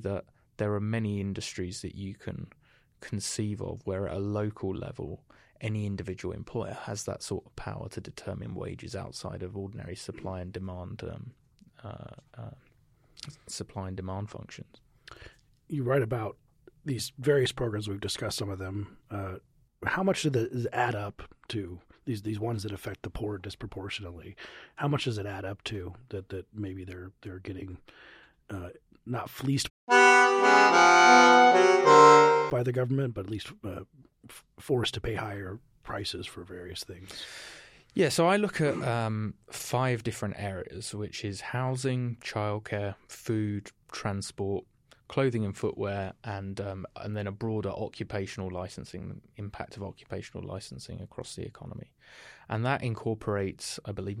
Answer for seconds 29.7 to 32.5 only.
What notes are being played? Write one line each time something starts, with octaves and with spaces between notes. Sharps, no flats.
B3 G4
G#3 B3 C#4
F3 F#5
B3
F#3 G4 C#5
D3 A#4 C5